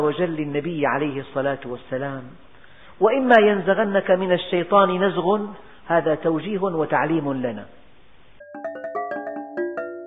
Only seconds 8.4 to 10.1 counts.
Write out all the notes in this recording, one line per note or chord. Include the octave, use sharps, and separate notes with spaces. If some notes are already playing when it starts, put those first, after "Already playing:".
Already playing: D5
D4
E5
C5
E5
G#4 F5
D4 D5
E5
D4
F4 D5
B4 E5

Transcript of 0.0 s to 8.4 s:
وجل للنبي عليه الصلاة والسلام. وإما ينزغنك من الشيطان نزغ هذا توجيه وتعليم لنا.